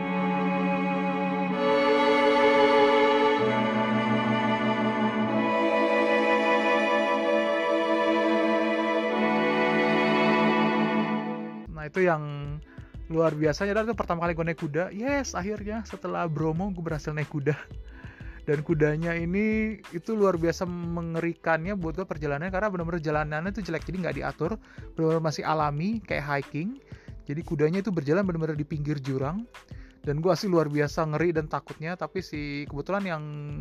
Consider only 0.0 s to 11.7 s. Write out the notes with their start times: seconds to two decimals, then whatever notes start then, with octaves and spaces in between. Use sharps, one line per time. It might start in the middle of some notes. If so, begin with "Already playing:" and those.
Already playing: D3 F#3 C#4
1.54 B3 D4 A4 C#5
3.44 B2 A3 D4
5.33 A3 C#4 E4 B4 D5
7.23 A3 E4 B4 D5
9.13 E3 A3 D4 F#4 B4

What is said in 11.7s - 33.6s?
Nah itu yang luar biasanya dan itu pertama kali gue naik kuda. Yes akhirnya setelah Bromo gue berhasil naik kuda. Dan kudanya ini itu luar biasa mengerikannya buat gue perjalanannya karena benar-benar jalanannya itu jelek jadi nggak diatur. Benar-benar masih alami kayak hiking. Jadi kudanya itu berjalan benar-benar di pinggir jurang dan gue asli luar biasa ngeri dan takutnya tapi si kebetulan yang